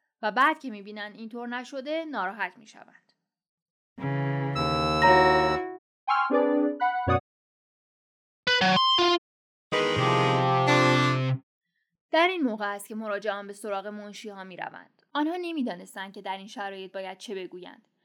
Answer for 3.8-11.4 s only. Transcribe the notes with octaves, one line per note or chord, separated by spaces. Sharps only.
C#3 E3
D#2 E6
E4 F#4 C#5 A#5 A#6
G5 G#5 C6 C#6 E6 F6
C4 D4 G#4 B4 D5
F#5 B5 F#6
F#2 B2 C#5 D5 F#5 D#6
B4
F#3
C6
F4
E2 D#3 G#3 B4
C3 F3 G4
F2 D4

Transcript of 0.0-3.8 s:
و بعد که می‌بینند اینطور نشده ناراحت می‌شوند.